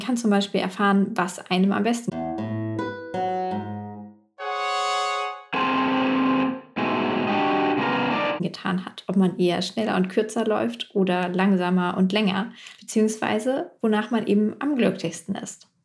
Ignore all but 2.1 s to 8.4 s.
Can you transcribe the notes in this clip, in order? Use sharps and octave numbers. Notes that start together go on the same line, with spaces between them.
E2
A2
B4
F#3
G#2
G#4 C5 C#5 F#5
A#3 C4 G#4 A4 C5
G#2 B2 G#3 A3
D4 F#4 G4 D#5
C#3 G#3 A#3 B3 A#4
D4 D#4 A#4 D5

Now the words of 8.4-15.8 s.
getan hat, ob man eher schneller und kürzer läuft oder langsamer und länger, beziehungsweise wonach man eben am glücklichsten ist.